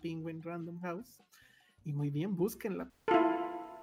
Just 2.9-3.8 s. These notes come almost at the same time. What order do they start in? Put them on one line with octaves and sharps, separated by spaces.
A4 F4 E4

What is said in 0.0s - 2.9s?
Penguin Random House. Y muy bien, búsquenla.